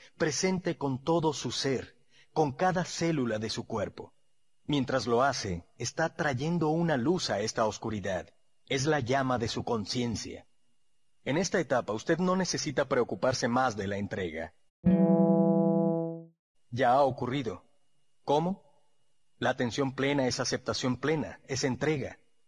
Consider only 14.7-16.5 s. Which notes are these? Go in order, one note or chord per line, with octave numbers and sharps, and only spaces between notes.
E3 F#3 G3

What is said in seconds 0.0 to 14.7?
presente con todo su ser, con cada célula de su cuerpo. Mientras lo hace, está trayendo una luz a esta oscuridad. Es la llama de su conciencia. En esta etapa usted no necesita preocuparse más de la entrega.